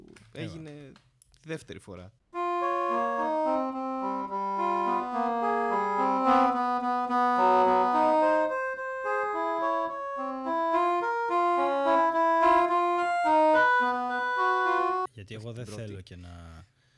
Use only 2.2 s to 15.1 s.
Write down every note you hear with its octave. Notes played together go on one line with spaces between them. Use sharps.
F4
C#5
A#3
D#4
C4
C4
G3
G3
F4
B3
A#3
G#4
G3
C4
B3
B3
B3
B3
F#3
B3
D#4
C5
C5
C5
G#4
E4
C#5
C#5
C4
E4
F4
A#4
F4
C#4
E4
E4
F4
F4
F5
D#4
B4
B3
B4
F#4
F4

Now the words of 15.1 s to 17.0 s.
Γιατί Όχι εγώ δεν την πρώτη. θέλω και να...